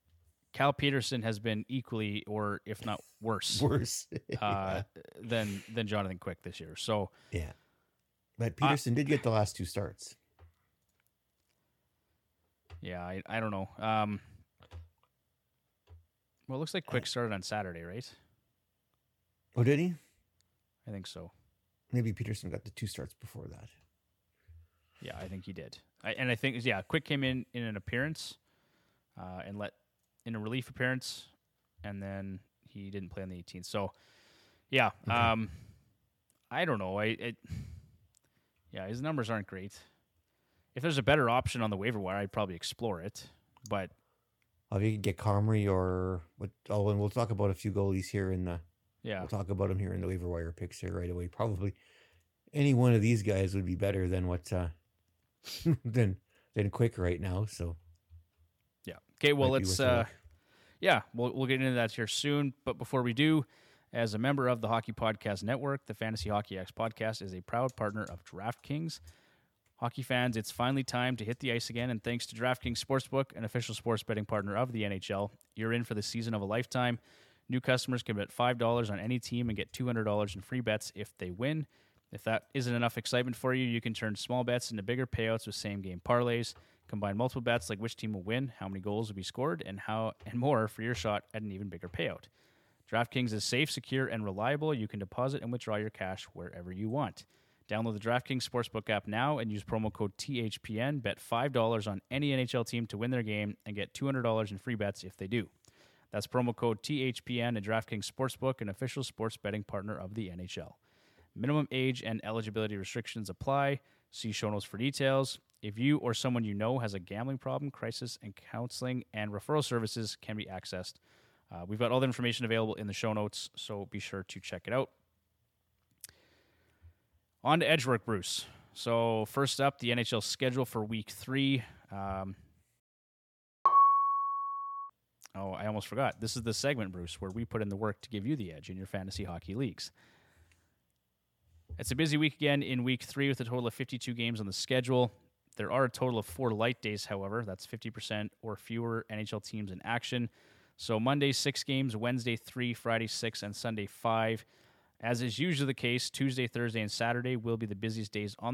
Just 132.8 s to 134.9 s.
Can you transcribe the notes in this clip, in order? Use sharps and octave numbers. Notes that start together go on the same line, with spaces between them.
C#6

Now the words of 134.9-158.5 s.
oh, I almost forgot. This is the segment, Bruce, where we put in the work to give you the edge in your fantasy hockey leagues. It's a busy week again in week three with a total of 52 games on the schedule. There are a total of four light days, however. That's 50% or fewer NHL teams in action. So Monday, six games, Wednesday, three, Friday, six, and Sunday, five. As is usually the case, Tuesday, Thursday, and Saturday will be the busiest days on